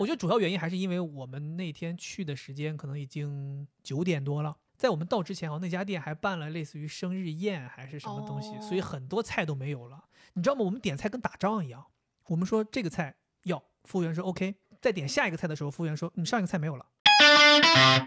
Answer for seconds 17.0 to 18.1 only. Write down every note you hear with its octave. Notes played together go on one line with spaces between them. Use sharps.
G#5
D4
D4
E4
C3